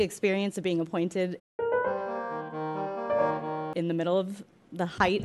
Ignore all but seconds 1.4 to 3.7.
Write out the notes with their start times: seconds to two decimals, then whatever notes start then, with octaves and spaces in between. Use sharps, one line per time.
1.59 A#4
1.72 B4
1.84 G3 C5
2.07 A#3
2.30 D#3
2.52 D#3
2.75 G3
2.97 A#3
3.10 D5
3.18 D#3 C#5
3.41 D#3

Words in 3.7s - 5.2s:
in the middle of the height